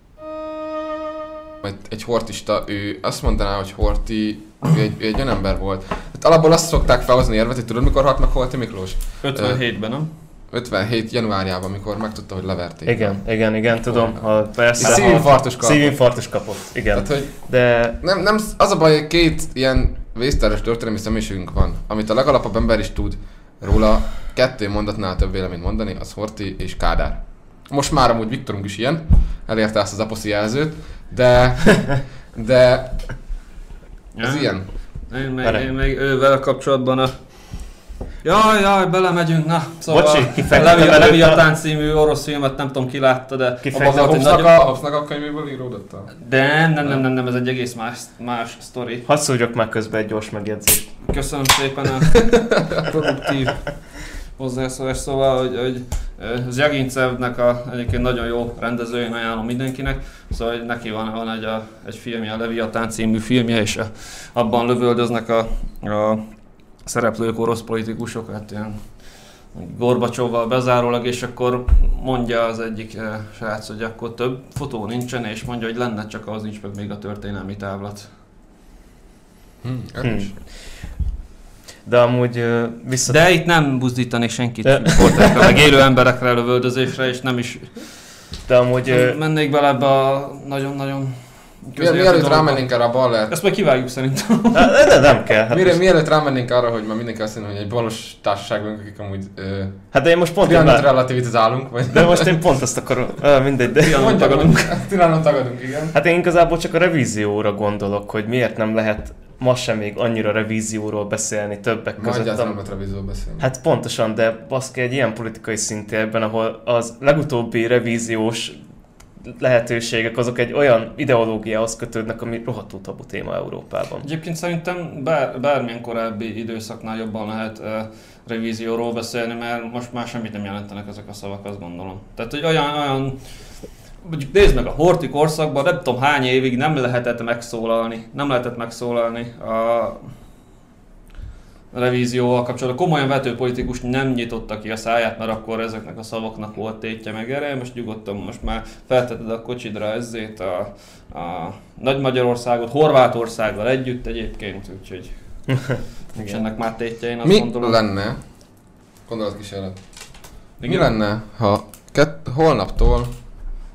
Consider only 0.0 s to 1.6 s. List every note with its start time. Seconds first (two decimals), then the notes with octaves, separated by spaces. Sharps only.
0.20 D#4 D#5